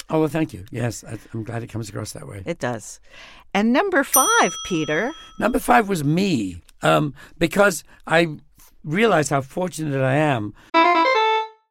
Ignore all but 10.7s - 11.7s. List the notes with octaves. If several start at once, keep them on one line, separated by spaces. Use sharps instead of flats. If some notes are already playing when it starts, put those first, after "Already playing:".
E4
F4
E4
C5
A4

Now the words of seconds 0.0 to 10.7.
oh well, thank you. Yes, I'm glad it comes across that way. It does. And number five, Peter. Number five was me, um, because I realize how fortunate I am